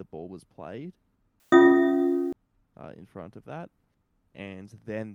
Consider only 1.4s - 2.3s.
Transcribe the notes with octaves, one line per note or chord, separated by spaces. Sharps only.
C#4 F4 G#4 E5 D#6